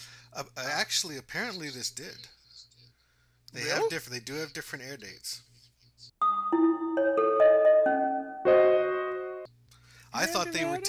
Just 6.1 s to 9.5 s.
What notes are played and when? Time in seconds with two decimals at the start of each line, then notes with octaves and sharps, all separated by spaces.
6.22 D#6
6.52 E4
6.97 C#5
7.17 A4
7.40 D#5
7.65 D#5
7.86 C#4
8.45 F#4 C5 D#5